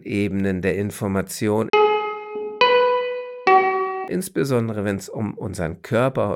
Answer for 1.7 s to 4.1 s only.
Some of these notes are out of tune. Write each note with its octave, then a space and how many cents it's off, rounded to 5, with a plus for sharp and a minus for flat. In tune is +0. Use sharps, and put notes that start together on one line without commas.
G#4 +25
B4 +5
F#4 +40